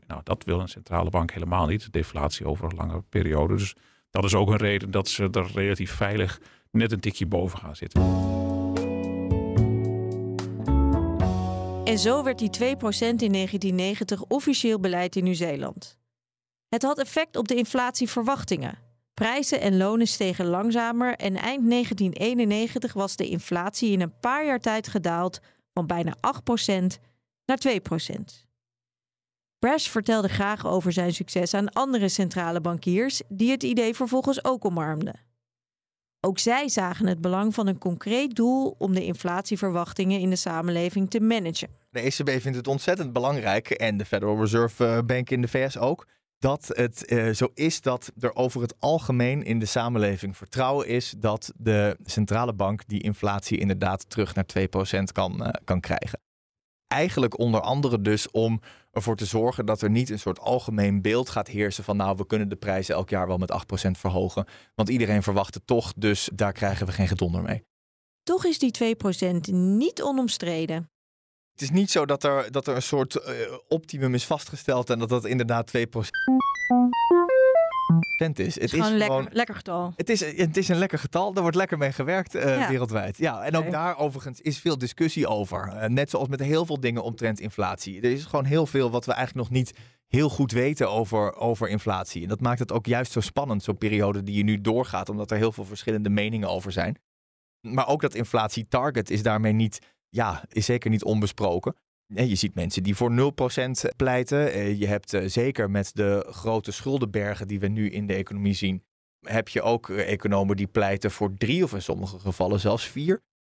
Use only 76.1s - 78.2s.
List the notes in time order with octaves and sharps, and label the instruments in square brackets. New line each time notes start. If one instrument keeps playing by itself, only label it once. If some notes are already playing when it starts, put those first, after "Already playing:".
[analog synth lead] G6
C4
C#6
B6
B3
A#5
F4
C5
E5
C6
E3
D7